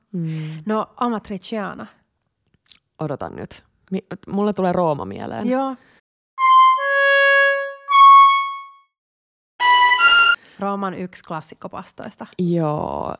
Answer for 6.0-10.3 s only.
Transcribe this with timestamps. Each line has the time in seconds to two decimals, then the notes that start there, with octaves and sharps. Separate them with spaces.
6.40 C6
6.80 C#5
7.91 C#6
9.60 B5
10.00 F6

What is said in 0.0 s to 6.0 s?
Mm. No, amatriciana. Odotan nyt. Mulle tulee Rooma mieleen. Joo,